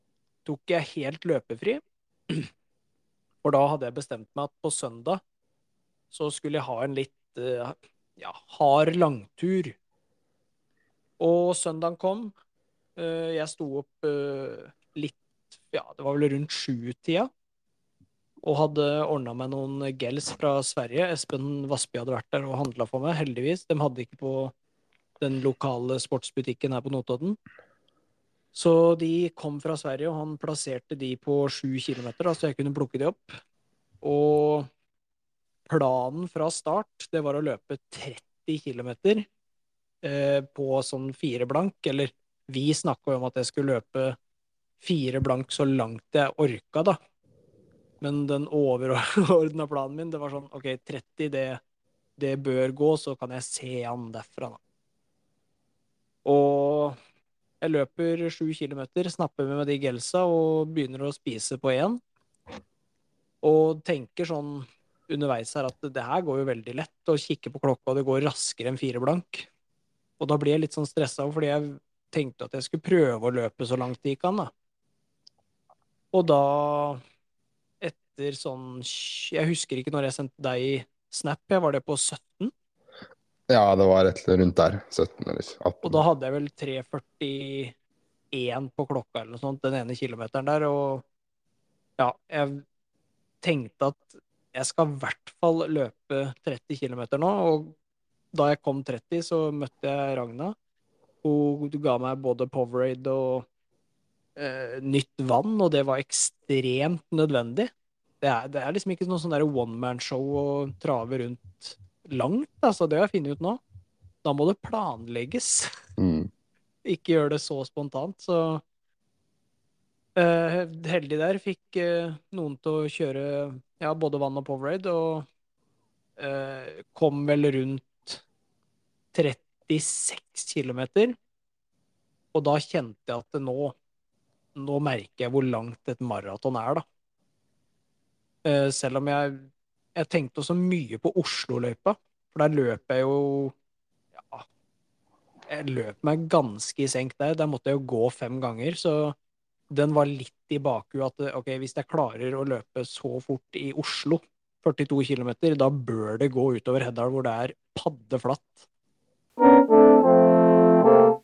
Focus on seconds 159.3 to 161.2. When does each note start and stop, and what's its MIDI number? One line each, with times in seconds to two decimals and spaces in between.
159.40 159.59 59
159.40 159.59 61
159.40 159.59 62
159.40 159.59 70
159.70 159.99 57
159.70 159.99 60
159.70 159.99 62
159.70 159.99 69
160.03 160.82 41
160.03 160.82 53
160.03 160.82 57
160.03 160.82 60
160.83 161.08 48
160.83 161.08 57
160.83 161.08 58
160.83 161.08 60
160.83 161.08 69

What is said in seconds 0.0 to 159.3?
tok jeg helt løpefri. For da hadde jeg bestemt meg at på søndag så skulle jeg ha en litt eh, ja, hard langtur. Og søndagen kom. Eh, Jeg sto opp eh, litt Ja, det var vel rundt sju-tida. Og hadde ordna meg noen gels fra Sverige. Espen Vassby hadde vært der og handla for meg, heldigvis. De hadde ikke på den lokale sportsbutikken her på Notodden. Så de kom fra Sverige, og han plasserte de på sju kilometer, da, så jeg kunne plukke de opp. Og planen fra start, det var å løpe 30 kilometer eh, på sånn fire blank, eller vi snakka om at jeg skulle løpe fire blank så langt jeg orka, da. Men den overordna planen min, det var sånn OK, 30, det, det bør gå, så kan jeg se an derfra, da. Og jeg løper sju kilometer, snapper med meg de gelsa og begynner å spise på én. Og tenker sånn underveis her at det her går jo veldig lett, og kikker på klokka, og det går raskere enn fire blank. Og da blir jeg litt sånn stressa, fordi jeg tenkte at jeg skulle prøve å løpe så langt det gikk an, da. Og da, etter sånn Jeg husker ikke når jeg sendte deg snap, jeg var det på 17? Ja, det var et rundt der. 17 eller 18. Og da hadde jeg vel 3.41 på klokka eller noe sånt, den ene kilometeren der, og ja, jeg tenkte at jeg skal i hvert fall løpe 30 km nå, og da jeg kom 30, så møtte jeg Ragna. Hun ga meg både Powerade og eh, nytt vann, og det var ekstremt nødvendig. Det er, det er liksom ikke noe sånn one man-show å trave rundt langt, altså. Det har jeg funnet ut nå. Da må det planlegges. Mm. Ikke gjøre det så spontant, så eh, Heldig der. Fikk eh, noen til å kjøre ja, både vann og Powerade, og eh, kom vel rundt 36 km. Og da kjente jeg at nå Nå merker jeg hvor langt et maraton er, da. Eh, selv om jeg Jeg tenkte også mye på Oslo-løypa, for der løp jeg jo Ja, jeg løp meg ganske i senk der. Der måtte jeg jo gå fem ganger, så den var litt i bakhuet at ok, hvis jeg klarer å løpe så fort i Oslo, 42 km, da bør det gå utover Heddal, hvor det er paddeflatt.